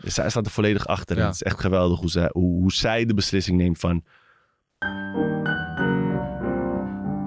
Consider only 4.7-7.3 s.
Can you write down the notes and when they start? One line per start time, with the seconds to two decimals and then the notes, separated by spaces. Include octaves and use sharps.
4.82 G2 G6
5.14 D#3 G3 A#3
5.46 E2 F#6
5.77 C#3 F#3 A#3 F#6
6.09 C2
6.41 A#2 G3 C4
6.73 G2
7.04 D3 G3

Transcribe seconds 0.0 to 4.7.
Zij staat er volledig achter. En het is echt geweldig hoe zij, hoe, hoe zij de beslissing neemt van...